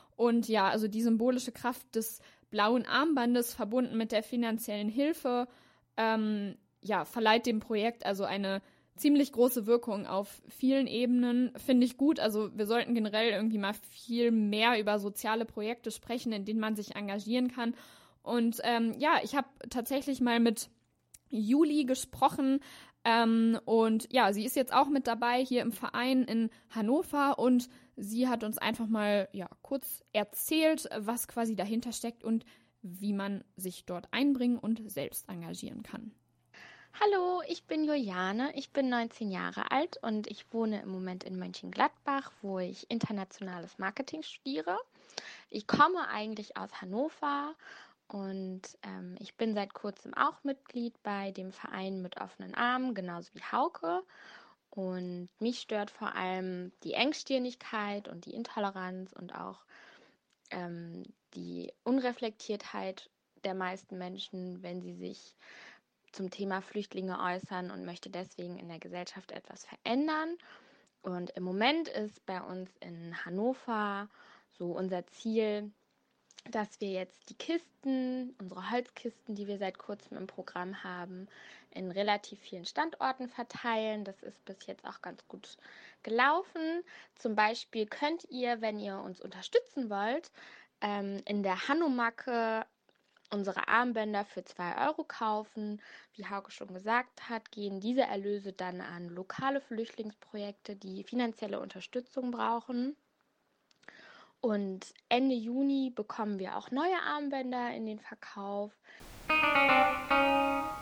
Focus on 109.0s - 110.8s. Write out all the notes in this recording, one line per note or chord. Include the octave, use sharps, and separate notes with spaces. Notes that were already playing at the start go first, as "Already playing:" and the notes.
D#4
D4
C#4
C4 D4
C#4 D#4